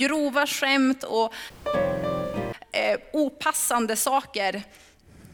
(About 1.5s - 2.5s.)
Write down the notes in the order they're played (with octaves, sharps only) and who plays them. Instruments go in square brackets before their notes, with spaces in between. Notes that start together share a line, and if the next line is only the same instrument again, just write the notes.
[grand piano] D5
[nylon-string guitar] F2 C3 D#3 G3 C4 [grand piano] C#5
[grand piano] D5
[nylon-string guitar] A#2 G3 A#3 D#4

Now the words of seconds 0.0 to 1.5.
grova skämt och